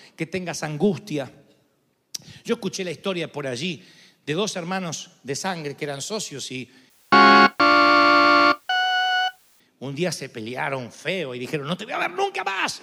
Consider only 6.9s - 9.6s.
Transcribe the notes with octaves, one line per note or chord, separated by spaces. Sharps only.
G#3 C#4 F4 F#4 C#6
D4 F4 C#6
F#5